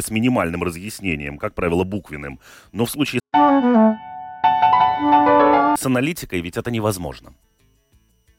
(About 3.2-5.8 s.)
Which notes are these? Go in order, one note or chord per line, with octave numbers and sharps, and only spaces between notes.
D4 F#5 A5
C#4
B3
A3
F#5 A5
F#5 A5
B5
F#5 A5
D4
F#5 A5
B4 D5
A4 C#5
F5 G#5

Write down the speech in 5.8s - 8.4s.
с аналитикой ведь это невозможно.